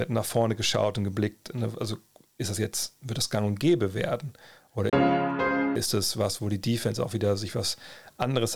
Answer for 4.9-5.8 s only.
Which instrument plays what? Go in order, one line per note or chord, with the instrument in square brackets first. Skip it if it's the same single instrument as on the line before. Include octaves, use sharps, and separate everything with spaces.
[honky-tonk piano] C#3 F3 G#3 [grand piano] C#5 F5
[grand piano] G#4 C5